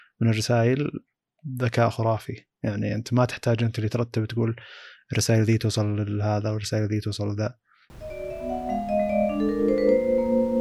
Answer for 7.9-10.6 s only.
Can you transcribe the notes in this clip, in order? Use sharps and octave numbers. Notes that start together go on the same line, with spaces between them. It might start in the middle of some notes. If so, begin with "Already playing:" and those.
D#5
F#4 D5
E5
B3
F#5
G#3 F5
D#5
G#3
D5
D4
A4
A#4
F4
C5
B4
A#3 C5
A#3